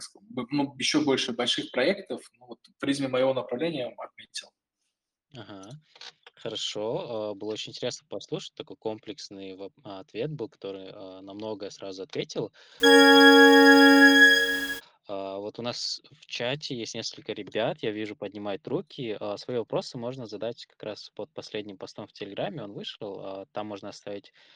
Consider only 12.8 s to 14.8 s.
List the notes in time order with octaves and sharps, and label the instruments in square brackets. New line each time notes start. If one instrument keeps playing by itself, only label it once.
[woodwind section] C#4 A#4 [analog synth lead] G#6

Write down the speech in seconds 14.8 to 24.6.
Вот у нас в чате есть несколько ребят, я вижу, поднимают руки. Свои вопросы можно задать как раз под последним постом в Телеграме, он вышел, там можно оставить